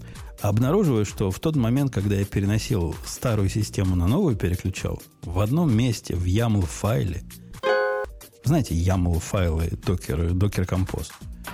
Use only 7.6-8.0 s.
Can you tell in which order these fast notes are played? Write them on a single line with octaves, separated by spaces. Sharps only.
C5 G#4 F#5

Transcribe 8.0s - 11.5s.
знаете, YAML файлы Docker, Docker Compose,